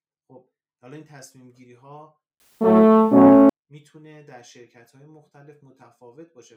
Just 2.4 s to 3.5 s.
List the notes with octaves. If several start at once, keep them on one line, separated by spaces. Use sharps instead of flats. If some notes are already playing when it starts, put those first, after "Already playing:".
A2 F#3 A3
B2 F#3 A3 C#4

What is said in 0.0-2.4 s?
خب حالا این تصمیم گیری ها